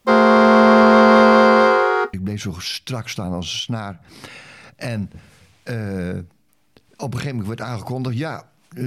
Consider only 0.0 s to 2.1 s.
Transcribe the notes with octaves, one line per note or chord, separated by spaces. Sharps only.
A3 F#4 G#4 A#4 C5